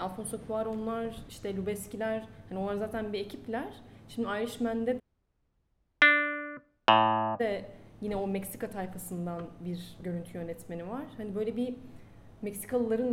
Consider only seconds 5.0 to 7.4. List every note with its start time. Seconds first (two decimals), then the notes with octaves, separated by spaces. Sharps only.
6.02 D4
6.88 A2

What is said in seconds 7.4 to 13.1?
de yine o Meksika tayfasından bir görüntü yönetmeni var. Hani böyle bir Meksikalıların